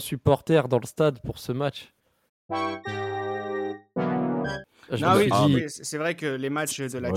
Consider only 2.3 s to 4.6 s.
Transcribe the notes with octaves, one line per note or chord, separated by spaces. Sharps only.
G2 E4 G5 C#6
G#2 G4 A#6
B2 D3 E3 F#3 A#3 B3
C#2 G3 G6 G#6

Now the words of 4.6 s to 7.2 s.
Ah oui, dit, c'est vrai que les matchs de la Ouais.